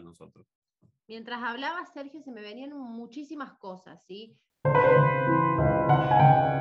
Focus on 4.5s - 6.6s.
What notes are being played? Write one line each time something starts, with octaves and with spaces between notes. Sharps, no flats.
C#3 C5
B4
C5
C#3
E3
C#2
C#3 F#5
G#5
C#3 G5